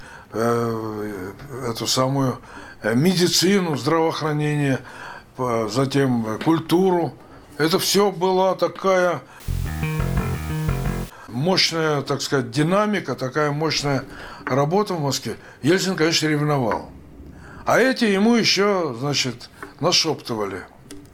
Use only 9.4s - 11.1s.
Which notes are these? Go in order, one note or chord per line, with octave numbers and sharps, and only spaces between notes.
F1
D#2
D#3
F1
F1
D#2
D#3
F1
F1